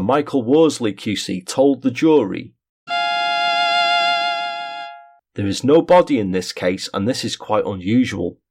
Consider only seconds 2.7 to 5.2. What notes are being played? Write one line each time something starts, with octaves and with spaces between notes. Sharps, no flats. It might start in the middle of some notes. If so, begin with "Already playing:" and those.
F5 G#5